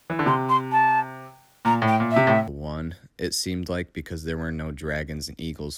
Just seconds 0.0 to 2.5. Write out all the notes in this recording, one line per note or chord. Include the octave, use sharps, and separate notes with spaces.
E3
D3
C3 C6
C6
A5
A#2 A#5
A2
G5
A#2
C3 E5
A2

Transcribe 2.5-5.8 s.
one, it seemed like, because there were no dragons and eagles